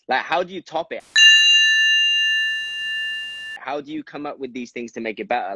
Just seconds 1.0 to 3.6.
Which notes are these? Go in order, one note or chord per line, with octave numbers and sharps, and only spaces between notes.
A6 F7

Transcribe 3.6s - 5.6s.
How do you come up with these things to make it better?